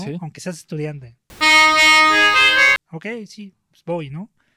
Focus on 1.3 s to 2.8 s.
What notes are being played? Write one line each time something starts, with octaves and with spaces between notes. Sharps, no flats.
D#4
D#4
G#4
C5
C#5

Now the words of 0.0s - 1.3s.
Sí. Aunque seas estudiante.